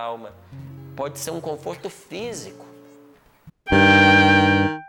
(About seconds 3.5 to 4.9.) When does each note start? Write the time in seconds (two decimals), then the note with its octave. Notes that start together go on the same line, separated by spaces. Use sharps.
3.72 G2 D#3 G5